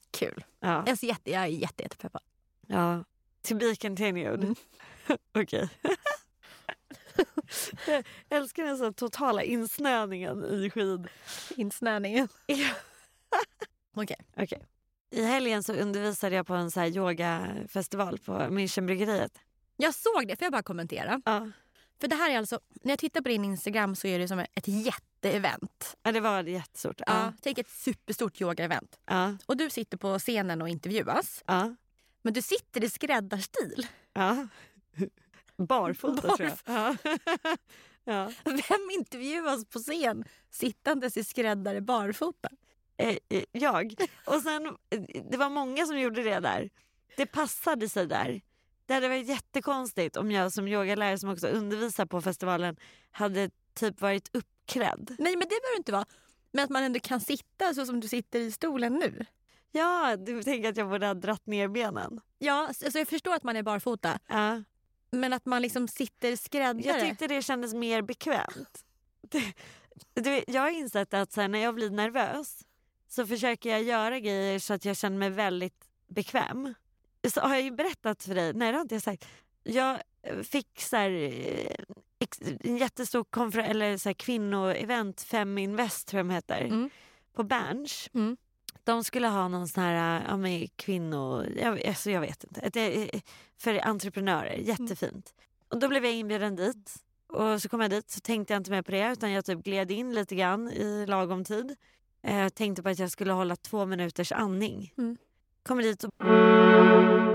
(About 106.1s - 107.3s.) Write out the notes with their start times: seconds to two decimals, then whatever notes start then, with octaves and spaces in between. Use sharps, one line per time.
106.23 F#3 A3